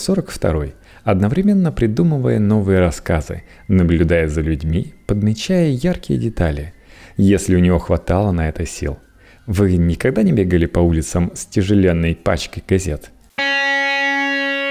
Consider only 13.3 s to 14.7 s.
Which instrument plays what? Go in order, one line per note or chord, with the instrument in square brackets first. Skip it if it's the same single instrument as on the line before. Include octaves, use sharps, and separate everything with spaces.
[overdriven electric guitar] C#4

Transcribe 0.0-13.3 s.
42, одновременно придумывая новые рассказы, наблюдая за людьми, подмечая яркие детали, если у него хватало на это сил. Вы никогда не бегали по улицам с тяжеленной пачкой газет?